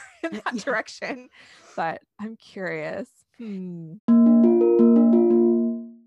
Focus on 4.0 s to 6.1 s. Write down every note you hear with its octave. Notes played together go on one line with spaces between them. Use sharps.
A#3
D4
F4
A#4
A#3
D4
F4
A#3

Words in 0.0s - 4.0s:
in that Yeah. direction but i'm curious hmm.